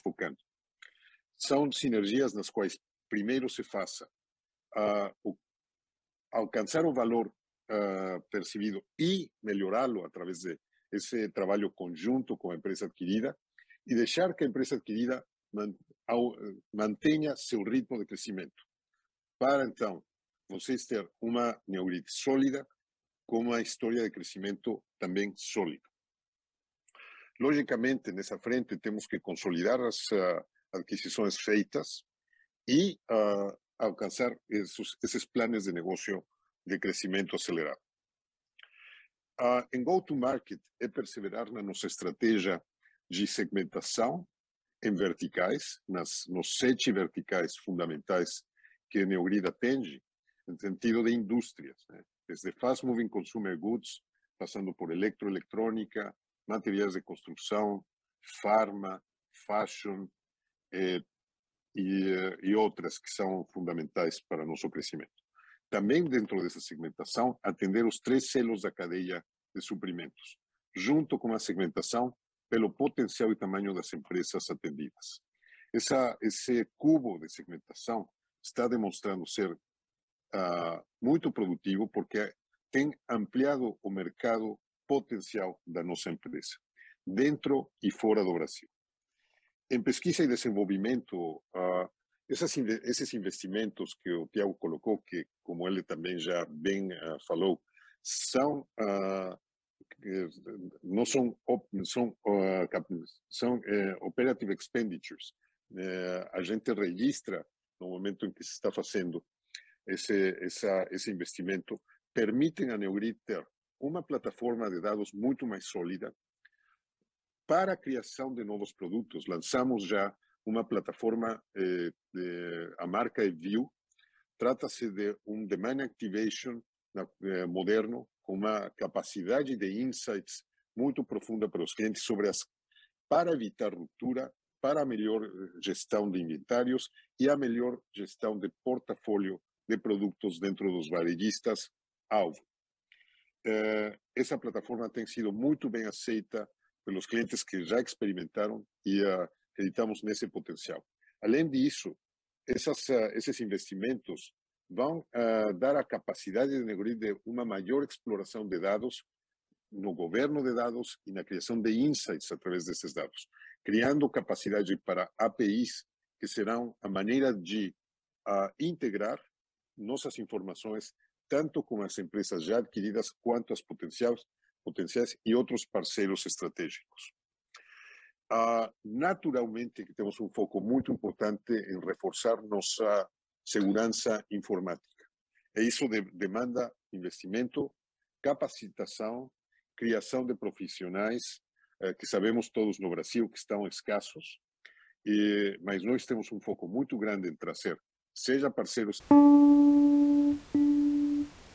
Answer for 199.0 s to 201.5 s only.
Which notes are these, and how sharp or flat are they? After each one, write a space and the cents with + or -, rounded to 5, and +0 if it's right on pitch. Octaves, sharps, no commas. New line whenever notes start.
D4 -35
D4 -25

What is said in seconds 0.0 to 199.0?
focando são sinergias nas quais primeiro se faça uh, alcançar o valor uh, percebido e melhorá-lo através de esse trabalho conjunto com a empresa adquirida e deixar que a empresa adquirida mantenha seu ritmo de crescimento, para então vocês ter uma Neogrid sólida, com uma história de crescimento também sólida. Logicamente, nessa frente, temos que consolidar as uh, aquisições feitas e uh, alcançar esses, esses planos de negócio de crescimento acelerado. Uh, em go-to-market é perseverar na nossa estratégia de segmentação em verticais, nas, nos sete verticais fundamentais que a Neogrid atende, no sentido de indústrias, né? desde fast moving consumer goods, passando por eletroeletrônica, materiais de construção, farma, fashion eh, e, e outras que são fundamentais para nosso crescimento. Também dentro dessa segmentação, atender os três selos da cadeia de suprimentos, junto com a segmentação pelo potencial e tamanho das empresas atendidas. Essa, esse cubo de segmentação está demonstrando ser uh, muito produtivo porque tem ampliado o mercado potencial da nossa empresa, dentro e fora do Brasil. Em pesquisa e desenvolvimento, uh, essas, esses investimentos que o Tiago colocou, que como ele também já bem uh, falou, são não são são são operative expenditures. a gente registra no momento em que se está fazendo esse essa, esse investimento permitem a Neogrid ter uma plataforma de dados muito mais sólida para a criação de novos produtos. Lançamos já uma plataforma, eh, de, a marca é View, trata-se de um demand activation eh, moderno, com uma capacidade de insights muito profunda para os clientes sobre as para evitar ruptura, para a melhor gestão de inventários e a melhor gestão de portfólio de produtos dentro dos varejistas alvo. Eh, essa plataforma tem sido muito bem aceita pelos clientes que já experimentaram e uh, acreditamos nesse potencial. Além disso, essas, uh, esses investimentos vão uh, dar a capacidade de de uma maior exploração de dados no governo de dados e na criação de insights através desses dados, criando capacidade para APIs que serão a maneira de integrar nossas informações tanto com as empresas já adquiridas quanto as potenciais, potenciais e outros parceiros estratégicos. Uh, naturalmente que temos um foco muito importante em reforçar nossa segurança informática. E isso de, demanda investimento, capacitação, criação de profissionais, eh, que sabemos todos no Brasil que estão escassos, e, mas nós temos um foco muito grande em trazer, seja parceiros